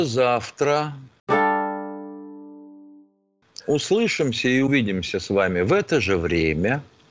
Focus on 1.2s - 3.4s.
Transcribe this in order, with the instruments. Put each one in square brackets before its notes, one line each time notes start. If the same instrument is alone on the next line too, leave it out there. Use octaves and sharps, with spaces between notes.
[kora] G3 D4 A4 F5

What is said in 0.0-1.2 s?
завтра.